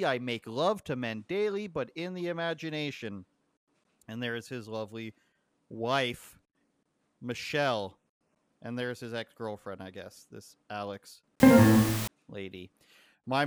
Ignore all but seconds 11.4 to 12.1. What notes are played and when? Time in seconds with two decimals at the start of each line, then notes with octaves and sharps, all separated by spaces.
11.43 C4
11.50 A#3
11.58 A2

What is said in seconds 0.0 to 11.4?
I make love to men daily, but in the imagination. And there is his lovely wife, Michelle. And there's his ex girlfriend, I guess, this Alex